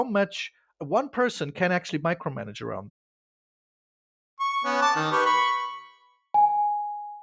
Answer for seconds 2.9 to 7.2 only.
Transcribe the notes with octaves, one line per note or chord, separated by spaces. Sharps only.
C#6
B3 C#4
A5 D6
D#3
G4 B4 C#6
B5 C#6
G#5